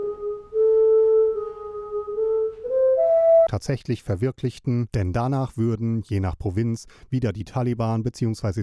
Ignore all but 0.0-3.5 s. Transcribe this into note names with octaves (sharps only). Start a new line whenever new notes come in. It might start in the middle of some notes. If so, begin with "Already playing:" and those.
Already playing: G#4
A4
G#4
A4
B4
C5
E5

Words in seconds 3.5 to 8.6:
tatsächlich verwirklichten, denn danach würden, je nach Provinz, wieder die Taliban bzw.